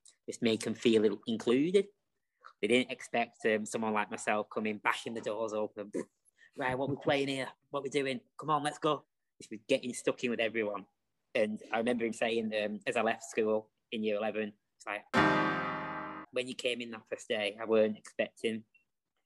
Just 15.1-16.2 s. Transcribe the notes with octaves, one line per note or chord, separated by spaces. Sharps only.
D#2 G#2 C3 F3 G3 C4